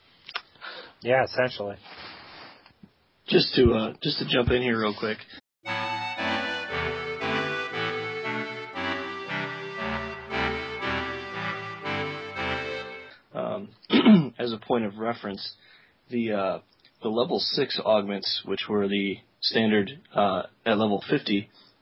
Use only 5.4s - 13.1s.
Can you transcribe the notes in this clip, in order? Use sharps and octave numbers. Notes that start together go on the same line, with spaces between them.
A2 F#3 B3 E4 F#5 A5
F#2 F#3 A3 C4 E4 B4 D5
E2 C3 E3 B3 A4
F#2 D3 A3 C4 E4 G4 B4
A2 E3 B3 E4 A4
B2 A3 D4
F#2 F#3 C4 E4 G4
C3 E3 G3 D4
D2 C3 F#3 A3
D2 C3 G3 C4 E4 A4
E2 B2 G3 C4 E4 G4
A2 E3 G3
G2 D3 G3 C4 E4 A4
E2 C3 G3 C4 E4 A4 C5